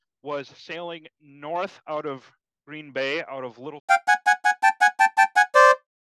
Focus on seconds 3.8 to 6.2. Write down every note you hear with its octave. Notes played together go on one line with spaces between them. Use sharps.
F5 G5
F#5 G#5
F#5 G#5
F#5 G#5
G5 A5
F#5 G#5
G5 A5
G5 A5
F#5 G#5
C5 D5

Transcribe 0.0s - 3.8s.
was sailing north out of Green Bay, out of Little